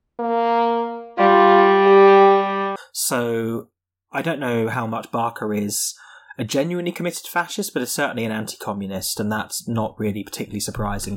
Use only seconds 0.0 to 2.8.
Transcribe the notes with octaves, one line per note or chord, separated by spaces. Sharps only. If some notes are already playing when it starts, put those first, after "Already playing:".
A#3
G3 F4
G4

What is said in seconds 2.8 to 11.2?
So I don't know how much Barker is a genuinely committed fascist, but is certainly an anti-communist, and that's not really particularly surprising